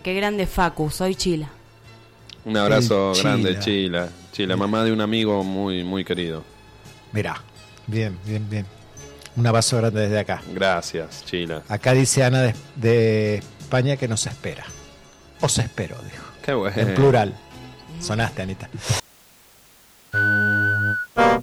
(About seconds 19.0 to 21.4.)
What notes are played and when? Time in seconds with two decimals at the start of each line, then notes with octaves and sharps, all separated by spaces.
20.14 G#2 F#6
21.17 D1 B2 G3 A#3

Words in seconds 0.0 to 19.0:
Qué grande Facu, soy Chila. Un abrazo El grande, Chila. Chila. Chila, mamá de un amigo muy, muy querido. Mirá, bien, bien, bien. Un abrazo grande desde acá. Gracias, Chila. Acá dice Ana de, de España que nos espera. Os espero, dijo. Qué bueno. En plural. Sonaste, Anita.